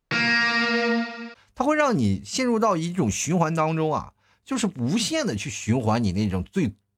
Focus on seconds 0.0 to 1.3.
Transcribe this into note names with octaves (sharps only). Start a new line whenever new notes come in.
A#3